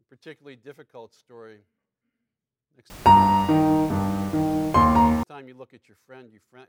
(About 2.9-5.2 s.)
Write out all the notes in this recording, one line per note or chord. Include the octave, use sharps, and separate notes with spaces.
G2 A#5
D#3
G2
D#3
D#2 C6
A#5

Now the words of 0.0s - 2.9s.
particularly difficult story. Next